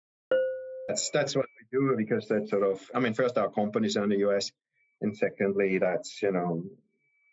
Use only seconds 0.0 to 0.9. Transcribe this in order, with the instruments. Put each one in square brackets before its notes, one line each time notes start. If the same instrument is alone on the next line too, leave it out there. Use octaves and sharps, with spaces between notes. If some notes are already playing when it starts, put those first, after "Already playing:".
[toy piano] C5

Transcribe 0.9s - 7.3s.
that's that's what we do because that's sort of. I mean, first our companies are in the US, and secondly, that's you know,